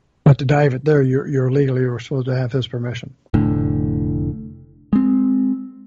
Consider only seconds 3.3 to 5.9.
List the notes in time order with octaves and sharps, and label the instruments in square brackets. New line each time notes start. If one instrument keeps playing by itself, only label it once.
[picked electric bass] F1 A2 D3
G#3 C4